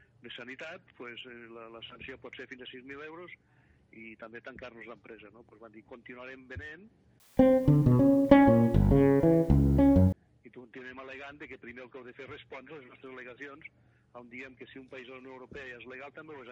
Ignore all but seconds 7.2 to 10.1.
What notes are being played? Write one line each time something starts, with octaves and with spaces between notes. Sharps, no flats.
C4
D3
B2
C#4
C#4
A#2
G1
C#3
E3
C#2
C#4
F#2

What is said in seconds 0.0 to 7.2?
de sanitat, pues, eh, la, la sanció pot ser fins a 6.000 euros i també tancar-nos l'empresa. No? Pues van dir continuarem venent